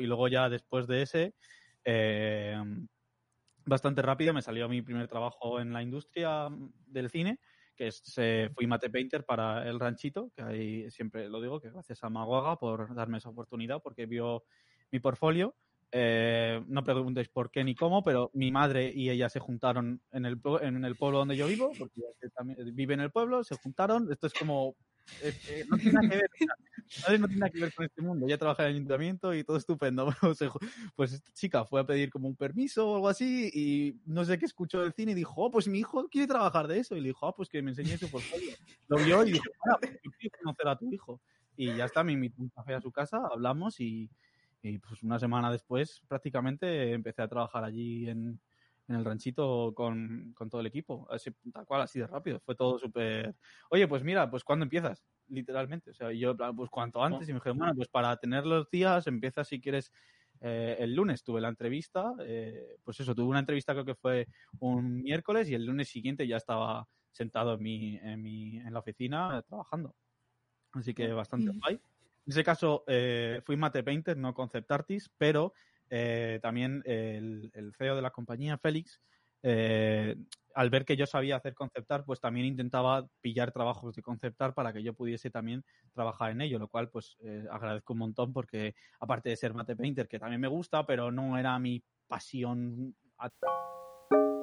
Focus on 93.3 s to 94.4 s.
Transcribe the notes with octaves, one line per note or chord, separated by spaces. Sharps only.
C5 F5 G#5 C#6
C#4 G#4 D#5